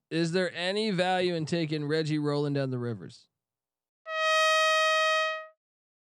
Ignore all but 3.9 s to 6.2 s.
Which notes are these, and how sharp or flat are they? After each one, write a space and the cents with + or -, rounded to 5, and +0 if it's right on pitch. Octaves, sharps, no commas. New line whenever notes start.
D#5 +25